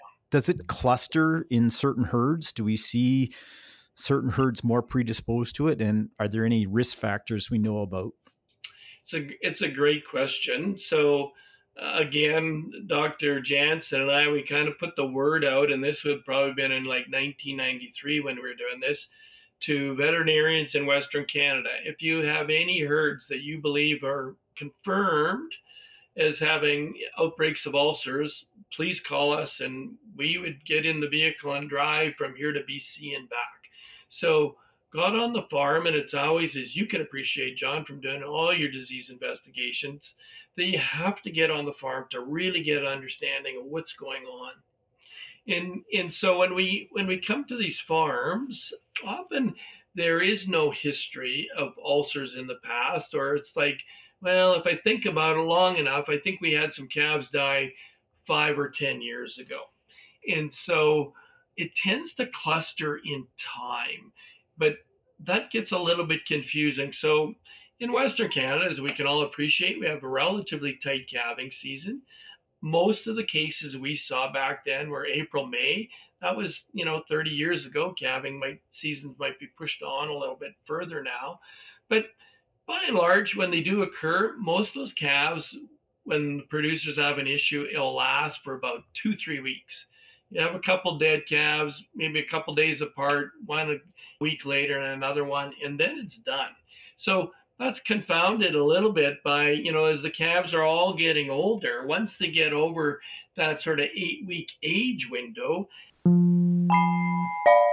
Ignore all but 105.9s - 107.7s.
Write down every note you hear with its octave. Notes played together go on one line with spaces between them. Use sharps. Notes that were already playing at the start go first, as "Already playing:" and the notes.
F3
G#5 B5 C7
D5 F5 B5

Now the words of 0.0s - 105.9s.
does it cluster in certain herds? Do we see certain herds more predisposed to it? And are there any risk factors we know about? It's a it's a great question. So uh, again, Dr. Janzen and I, we kind of put the word out, and this would probably been in like 1993 when we were doing this, to veterinarians in Western Canada. If you have any herds that you believe are confirmed as having outbreaks of ulcers, please call us, and we would get in the vehicle and drive from here to BC and back. So got on the farm, and it's always, as you can appreciate, John, from doing all your disease investigations, that you have to get on the farm to really get an understanding of what's going on. And, and so when we when we come to these farms, often there is no history of ulcers in the past, or it's like, well, if I think about it long enough, I think we had some calves die five or ten years ago. And so it tends to cluster in time. But that gets a little bit confusing. So, in Western Canada, as we can all appreciate, we have a relatively tight calving season. Most of the cases we saw back then were April, May. That was, you know, 30 years ago. Calving might seasons might be pushed on a little bit further now. But by and large, when they do occur, most of those calves, when the producers have an issue, it'll last for about two, three weeks. You have a couple dead calves, maybe a couple days apart, one a week later and another one, and then it's done. So that's confounded a little bit by, you know, as the calves are all getting older, once they get over that sort of eight week age window,